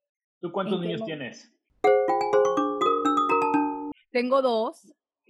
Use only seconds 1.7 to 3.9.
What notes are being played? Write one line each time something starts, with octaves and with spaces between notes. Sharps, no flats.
G#4 C5 F#5
F4 G5
G#5
G#4 C5 C6
C#6
D4 D6
F#4 A#4 D#6
D4 E6
D#6
F#4 A#4 A#5
A5
D4 A5